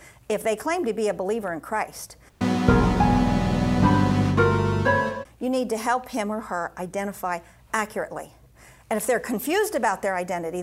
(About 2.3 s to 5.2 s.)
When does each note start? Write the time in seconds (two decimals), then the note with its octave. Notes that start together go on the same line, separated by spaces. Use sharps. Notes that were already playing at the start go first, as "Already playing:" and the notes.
2.41 G#2 F#3 B3
2.68 E1 A#1 F4 G#4 A#4
3.00 E1 G2 G#5
3.82 G1 G3 D4 C5 B5
4.37 A3 F4 F#4 A#4
4.85 C5 C#5 B5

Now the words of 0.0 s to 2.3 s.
If they claim to be a believer in Christ,